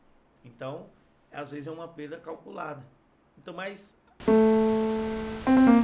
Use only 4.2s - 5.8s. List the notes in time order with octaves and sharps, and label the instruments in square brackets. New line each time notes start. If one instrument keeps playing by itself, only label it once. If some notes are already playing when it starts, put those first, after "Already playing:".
[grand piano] A3
C4
C4
A#3